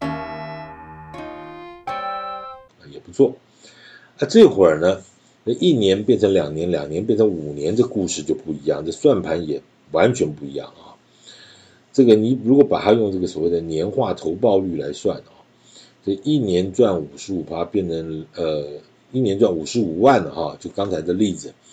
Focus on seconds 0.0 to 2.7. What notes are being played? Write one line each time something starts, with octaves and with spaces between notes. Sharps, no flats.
D#2 C#4 E5 F5
D#4 F4 C#5
G3 C5 C#5 G5 E6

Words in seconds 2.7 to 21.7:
也不错。那这会儿呢，那一年变成两年，两年变成五年，这故事就不一样，这算盘也完全不一样啊。这个你如果把它用这个所谓的年化投报率来算啊，这一年赚五十五趴，变成呃一年赚五十五万了哈，就刚才的例子，